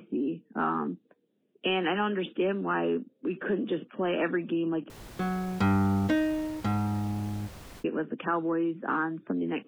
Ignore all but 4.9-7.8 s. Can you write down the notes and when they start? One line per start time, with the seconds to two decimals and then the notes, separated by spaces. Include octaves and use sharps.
5.19 F#3
5.60 G2
6.10 D#4
6.64 G#2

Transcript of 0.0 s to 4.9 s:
see. Um, and I don't understand why we couldn't just play every game like